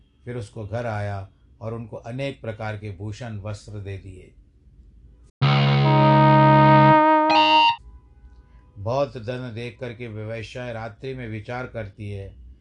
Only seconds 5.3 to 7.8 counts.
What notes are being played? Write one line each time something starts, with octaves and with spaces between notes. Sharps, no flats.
C#2
D#4
G#5 A#5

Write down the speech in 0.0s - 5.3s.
फिर उसको घर आया और उनको अनेक प्रकार के भूषण, वस्त्र दे दिए।